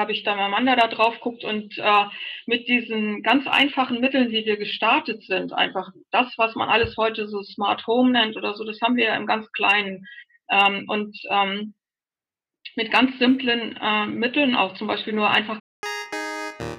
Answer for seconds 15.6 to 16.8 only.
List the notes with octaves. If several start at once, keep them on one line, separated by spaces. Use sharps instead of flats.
G#4 A#5
D#4 G#4
D#2 A#2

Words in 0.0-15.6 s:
habe ich da der da drauf guckt und äh, mit diesen ganz einfachen Mitteln, wie wir gestartet sind, einfach das, was man alles heute so Smart Home nennt oder so, das haben wir ja im ganz Kleinen. Ähm, und ähm, mit ganz simplen äh, Mitteln, auch zum Beispiel nur einfach